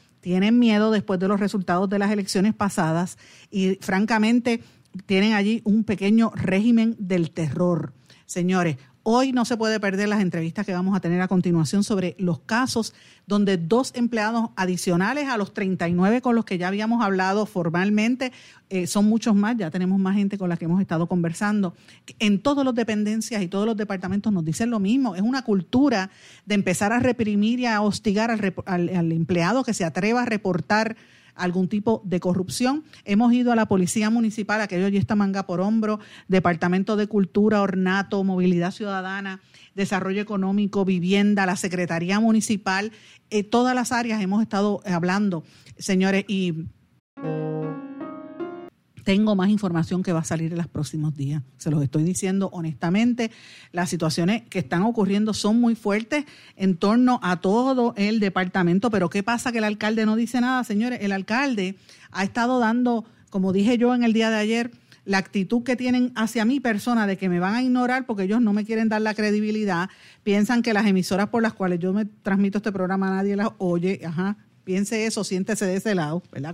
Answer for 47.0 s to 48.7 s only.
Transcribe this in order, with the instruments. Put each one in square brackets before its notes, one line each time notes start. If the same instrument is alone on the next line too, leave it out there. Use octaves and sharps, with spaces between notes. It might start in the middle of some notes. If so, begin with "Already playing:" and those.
[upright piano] C#4
[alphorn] D#3 [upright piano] C4
[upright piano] C#4
D#4
F4